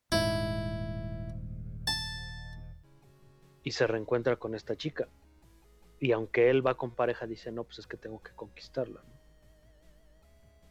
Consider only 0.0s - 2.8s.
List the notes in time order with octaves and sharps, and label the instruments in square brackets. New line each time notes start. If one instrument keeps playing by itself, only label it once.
[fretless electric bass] D#1 G#2 [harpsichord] E4
[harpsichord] A5